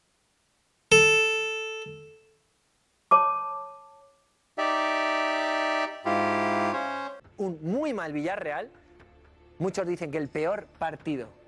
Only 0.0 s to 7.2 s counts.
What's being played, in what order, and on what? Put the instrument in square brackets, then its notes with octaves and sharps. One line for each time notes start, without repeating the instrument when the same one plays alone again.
[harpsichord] A4
[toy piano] C#5 A5 D6
[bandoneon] D#4 G4 D5 E5
G#2 E4 F4 G4
C#4 C5 C#5